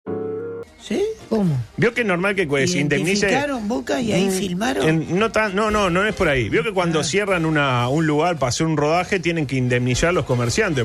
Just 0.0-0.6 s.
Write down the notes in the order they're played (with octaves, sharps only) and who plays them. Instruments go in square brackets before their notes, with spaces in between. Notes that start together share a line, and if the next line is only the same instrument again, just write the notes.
[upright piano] G#2 F3 G#3 C#4 F#4 [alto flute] A4
[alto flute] A#4